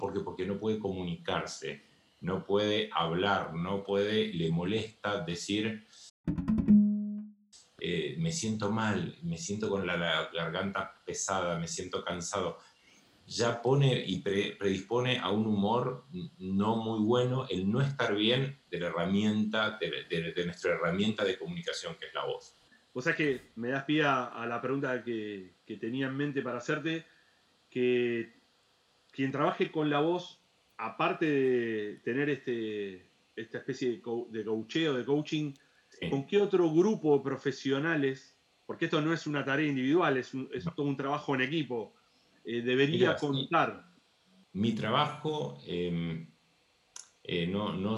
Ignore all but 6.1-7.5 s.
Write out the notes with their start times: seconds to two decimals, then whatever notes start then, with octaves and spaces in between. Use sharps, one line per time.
6.28 D4
6.38 C#4
6.48 A3
6.58 C#4
6.68 G#3